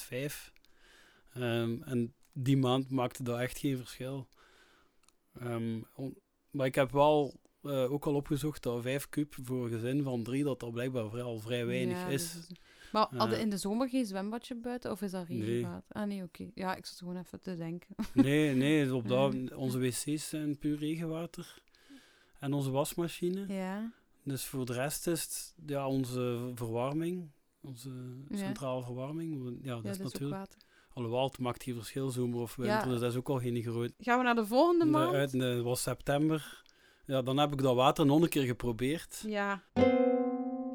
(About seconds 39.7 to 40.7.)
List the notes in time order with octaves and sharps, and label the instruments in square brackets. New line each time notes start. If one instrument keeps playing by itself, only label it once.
[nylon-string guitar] B3 C4 C5